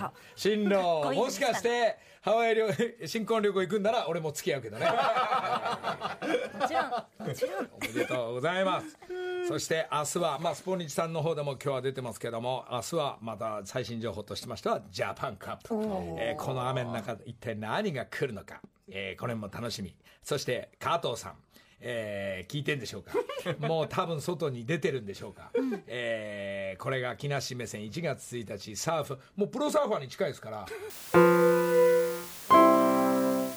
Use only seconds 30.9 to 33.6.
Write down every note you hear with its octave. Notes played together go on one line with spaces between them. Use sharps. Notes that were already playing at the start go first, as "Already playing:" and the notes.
F3 B4
C3 G3 C4 E4 C6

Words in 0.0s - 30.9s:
そう。新郎。もしかしてハワイ旅新婚旅行行くんなら俺も付き合うけどね。もちろんもちろん。おめでとうございます。そして明日は、まあ、スポニチさんの方でも今日は出てますけども明日はまた最新情報としましてはジャパンカップ、えーこの雨の中一体何が来るのか、えーこれも楽しみ。そして加藤さん。えー聞いてんでしょうか。もう多分外に出てるんでしょうか、えーこれが木梨目線。1月1日サーフ。もうプロサーファーに近いですから、